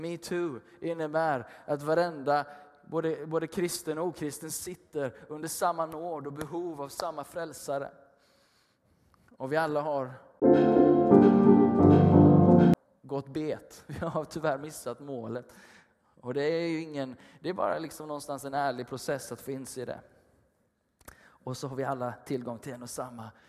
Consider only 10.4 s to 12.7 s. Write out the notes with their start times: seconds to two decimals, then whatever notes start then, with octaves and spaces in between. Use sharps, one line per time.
10.42 D3 A3 C4 F4
10.75 D3 A3 C4 F4
11.11 A#2 G3 D4 G4
11.44 A#2 G3 D4 G4
11.78 G1 G2 D3 F3
12.12 G1 G2 D3 F3
12.48 A#2 F3 C4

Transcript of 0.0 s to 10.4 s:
Metoo innebär att varenda både, både kristen och okristen sitter under samma nåd och behov av samma frälsare. Och vi alla har